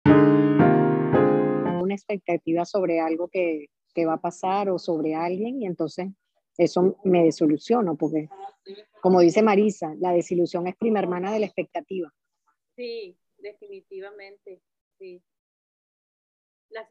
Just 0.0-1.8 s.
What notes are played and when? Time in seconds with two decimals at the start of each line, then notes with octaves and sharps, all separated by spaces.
0.06 D3 G#3 D#4 G#4
0.59 C3 D#3 A#3 F4
1.13 D3 G#3 C4 F4 G#4
1.65 F3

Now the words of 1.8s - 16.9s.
una expectativa sobre algo que, que va a pasar o sobre alguien y entonces eso me desilusiono, porque como dice Marisa, la desilusión es prima hermana de la expectativa. Sí, definitivamente, sí las